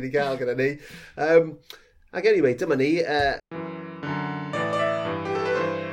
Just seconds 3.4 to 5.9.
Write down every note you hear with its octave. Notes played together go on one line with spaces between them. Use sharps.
F#2 E3
F#2 D3
A2 E3 D5
D5
E5
G2 E3
G4
A4
B4
G2 E3 C5